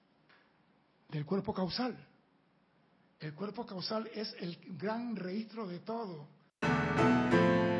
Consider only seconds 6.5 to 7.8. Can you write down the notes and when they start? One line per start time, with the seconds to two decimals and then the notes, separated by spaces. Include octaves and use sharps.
6.62 E1 E2 D3 A3 D4
6.97 B1 B2 B3 E4 A4
7.31 A2 F3 A3 C4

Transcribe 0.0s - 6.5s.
del cuerpo causal. El cuerpo causal es el gran registro de todo,